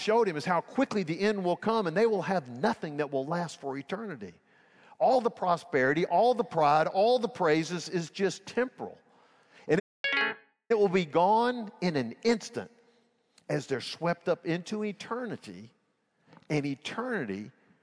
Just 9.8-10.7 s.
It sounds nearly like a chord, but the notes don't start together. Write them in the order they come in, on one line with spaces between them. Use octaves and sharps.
C#5 A#4 C#4 G#4 A3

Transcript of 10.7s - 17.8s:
it will be gone in an instant as they're swept up into eternity and eternity